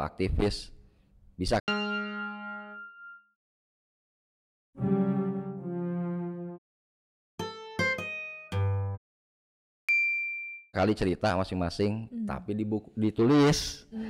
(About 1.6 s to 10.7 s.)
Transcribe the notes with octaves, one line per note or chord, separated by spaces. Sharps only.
G#3 F6
C#3 F#3 G3
F3
A4
C5
D#5
G2
D7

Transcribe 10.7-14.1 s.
kali cerita masing-masing tapi di buku ditulis.